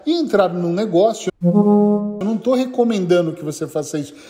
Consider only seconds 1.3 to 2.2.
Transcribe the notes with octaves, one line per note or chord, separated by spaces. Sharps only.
F3
G#3
G#3